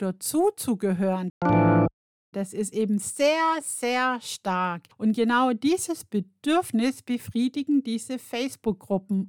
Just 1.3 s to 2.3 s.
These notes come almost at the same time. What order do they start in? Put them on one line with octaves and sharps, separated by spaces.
F3 D4 A2 E3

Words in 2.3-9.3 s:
das ist eben sehr, sehr stark. Und genau dieses Bedürfnis befriedigen diese Facebook-Gruppen